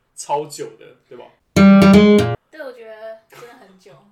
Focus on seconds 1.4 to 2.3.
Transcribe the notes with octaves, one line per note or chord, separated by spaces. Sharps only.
G3
G3
G#3
A#2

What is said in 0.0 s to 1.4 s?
超久的，对吧？